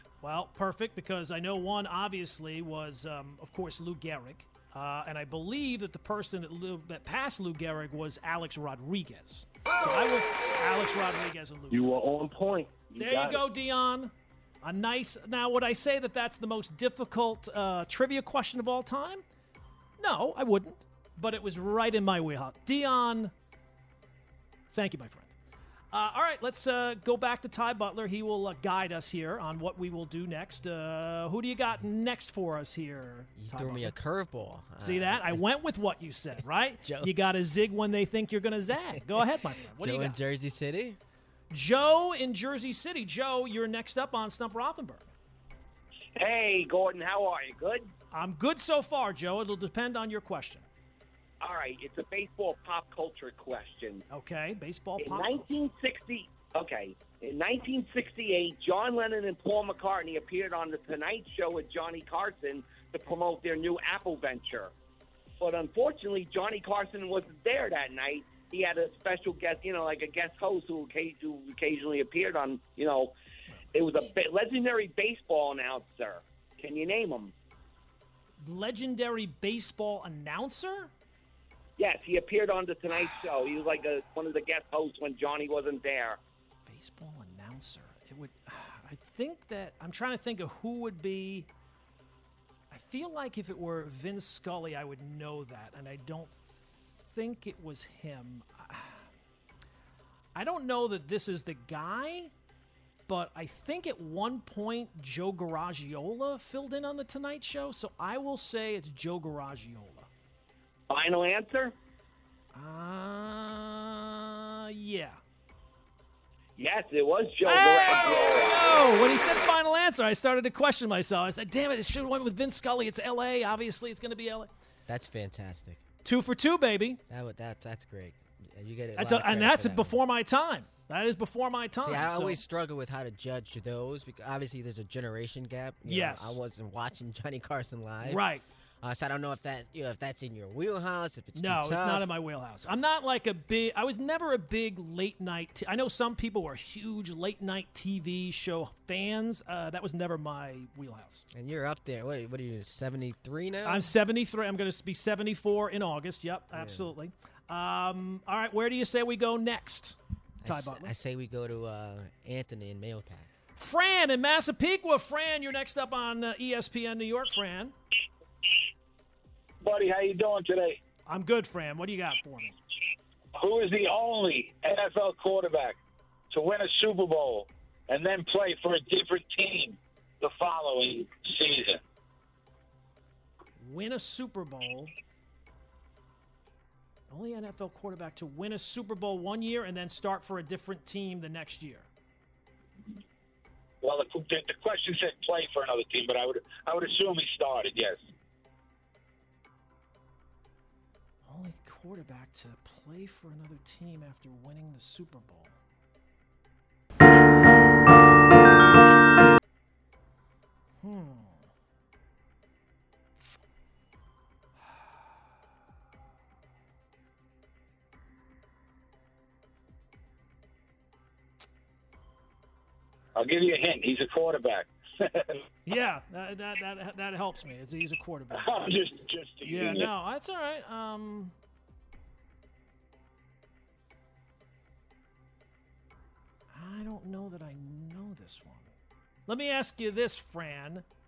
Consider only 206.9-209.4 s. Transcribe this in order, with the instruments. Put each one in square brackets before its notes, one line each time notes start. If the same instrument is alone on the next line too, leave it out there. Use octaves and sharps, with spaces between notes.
[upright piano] D2 D3 A#3 F4 [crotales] A#6
[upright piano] D2 D3 A#3 F4 [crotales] A#6
[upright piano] D2 D3 A#3 F4 [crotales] D6
[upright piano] D2 D3 A#3 F4
[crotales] G6
F6
[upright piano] D3 A#3 F4 [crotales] D6
[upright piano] D3 A#3 F4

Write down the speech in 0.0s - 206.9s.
Well, perfect because I know one obviously was, um, of course, Lou Gehrig, uh, and I believe that the person that Lou, that passed Lou Gehrig was Alex Rodriguez. So I was Alex Rodriguez and Lou. You were on point. There you go, it. Dion. A nice. Now, would I say that that's the most difficult uh, trivia question of all time? No, I wouldn't. But it was right in my wheelhouse. Dion, thank you, my friend. Uh, all right, let's uh, go back to Ty Butler. He will uh, guide us here on what we will do next. Uh, who do you got next for us here? You Ty threw me a curveball. See Uh, that? I went with what you said, right? Joe- You got to zig when they think you're going to zag. Go ahead, my friend. What do Joe you in? Jersey City. Joe in Jersey City. Joe, you're next up on Stump Rothenberg. Hey, Gordon, how are you? Good? I'm good so far, Joe. It'll depend on your question. All right, it's a baseball pop culture question. Okay, baseball In 1960, okay, in 1968, John Lennon and Paul McCartney appeared on the Tonight Show with Johnny Carson to promote their new Apple venture. But unfortunately, Johnny Carson wasn't there that night. He had a special guest, you know, like a guest host who, occasionally appeared on, you know, it was a legendary baseball announcer. Can you name him? Legendary baseball announcer? Yes, he appeared on the Tonight Show. He was like a, one of the guest hosts when Johnny wasn't there. Baseball announcer. It would. I think that I'm trying to think of who would be. I feel like if it were Vince Scully, I would know that, and I don't think it was him. I don't know that this is the guy, but I think at one point Joe Garagiola filled in on the Tonight Show, so I will say it's Joe Garagiola. Final answer? Uh, yeah. Yes, it was Joe Hey! Garagiola. No, when he said final answer, I started to question myself. I said, "Damn it! It should have went with Vince Scully. It's L.A. Obviously, it's going to be L.A. That's fantastic. Two for two, baby. That would that that's great. You get it. That's a, and that's before my time. That is before my time. See, I so- always struggle with how to judge those because obviously there's a generation gap. You know, Yes. I wasn't watching Johnny Carson live. Right. Uh, so I don't know if that you know if that's in your wheelhouse. If it's no, it's not in my wheelhouse. I'm not like a big. I was never a big late night. T- I know some people were huge late night TV show fans. Uh, that was never my wheelhouse. And you're up there. What, what are you? Seventy three now. I'm 73. I'm going to be 74 in August. Yep, absolutely. Um, all right, where do you say we go next, I Ty s- Butler? I say we go to uh, Anthony in Mailpack. Fran in Massapequa. Fran, you're next up on uh, ESPN New York. Fran, Buddy, how you doing today? I'm good. Fran, what do you got for me? Who is the only NFL quarterback to win a Super Bowl and then play for a different team the following season? Win a Super Bowl. Only NFL quarterback to win a Super Bowl one year and then start for a different team the next year. Well, the, the, the question said play for another team, but I would I would assume he started. Yes. Only quarterback to play for another team after winning the Super Bowl.